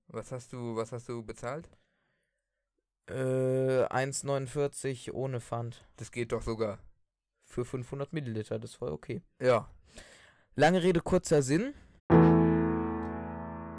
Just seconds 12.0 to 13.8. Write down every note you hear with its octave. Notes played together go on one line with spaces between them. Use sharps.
E2 E3 A3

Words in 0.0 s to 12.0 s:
Was hast du, was hast du bezahlt? Äh, 1,49 ohne Pfand. Das geht doch sogar. Für 500 Milliliter, das war okay. Ja. Lange Rede, kurzer Sinn.